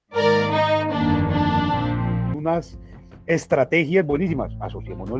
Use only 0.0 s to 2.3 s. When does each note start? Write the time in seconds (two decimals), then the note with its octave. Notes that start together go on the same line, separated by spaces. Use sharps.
0.14 G#2 D#3 A#3 A#4 D5
0.53 D#4
0.92 G1 F2 D#3 A#3 D4
1.30 D4
1.68 A#1 A#2 F3 C4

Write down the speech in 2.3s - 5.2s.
unas estrategias buenísimas. Asociémonos